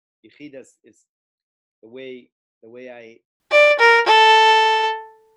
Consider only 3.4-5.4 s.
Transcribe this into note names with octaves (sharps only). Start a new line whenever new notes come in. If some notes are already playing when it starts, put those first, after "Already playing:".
D5
A#4
A4